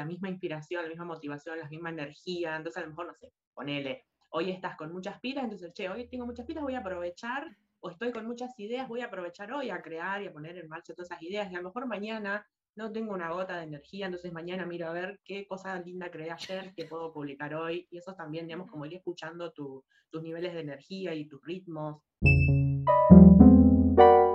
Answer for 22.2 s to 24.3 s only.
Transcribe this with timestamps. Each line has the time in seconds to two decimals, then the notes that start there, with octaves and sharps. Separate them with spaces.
22.22 G#1 E2 C#3 E7
22.48 C#3
22.87 D5 D#5 B5
23.10 D#2 F3 G3
23.39 E2 G#3 B3 C4
23.97 F#4 A#4 D5 F#5 G5 B5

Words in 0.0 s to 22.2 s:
misma inspiración, la misma motivación, la misma energía, entonces a lo mejor, no sé, ponele, hoy estás con muchas pilas, entonces, che, hoy tengo muchas pilas, voy a aprovechar, o estoy con muchas ideas, voy a aprovechar hoy a crear y a poner en marcha todas esas ideas, y a lo mejor mañana no tengo una gota de energía, entonces mañana miro a ver qué cosa linda creé ayer que puedo publicar hoy, y eso también, digamos, como ir escuchando tus niveles de energía y tus ritmos,